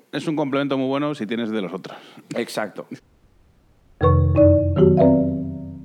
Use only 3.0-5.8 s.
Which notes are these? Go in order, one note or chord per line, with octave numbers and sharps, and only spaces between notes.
F2 C3 D#3 B4 C#6
F#2 D#4 D5
D#3 F#3 B3 F#4 G4
C4 B4 D5 E5 F5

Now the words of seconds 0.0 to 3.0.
Es un complemento muy bueno si tienes de los otros. Exacto.